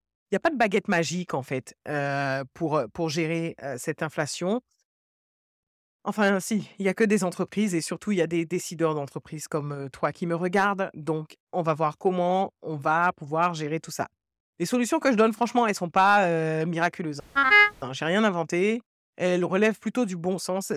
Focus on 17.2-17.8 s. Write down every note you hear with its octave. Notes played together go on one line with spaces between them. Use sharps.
C#4
C4
G#4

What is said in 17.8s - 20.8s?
Hein. Je n'ai rien inventé. Elles relèvent plutôt du bon sens.